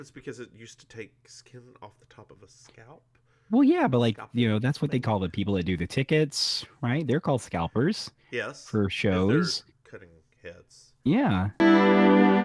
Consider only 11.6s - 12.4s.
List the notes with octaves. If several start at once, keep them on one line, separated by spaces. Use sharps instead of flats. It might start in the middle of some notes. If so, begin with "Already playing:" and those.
Already playing: G3 B3 D4 E4